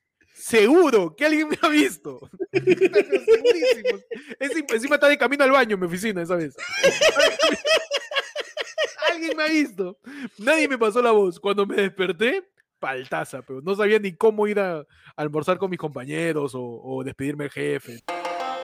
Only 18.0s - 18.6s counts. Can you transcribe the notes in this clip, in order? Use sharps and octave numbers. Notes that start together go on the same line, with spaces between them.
F3
F3
C4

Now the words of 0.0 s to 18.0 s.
seguro que alguien me ha visto. Encima está de camino al baño en mi oficina esa vez. Alguien me ha visto. Nadie me pasó la voz. Cuando me desperté, paltaza, pero no sabía ni cómo ir a, almorzar con mis compañeros o, despedirme del jefe.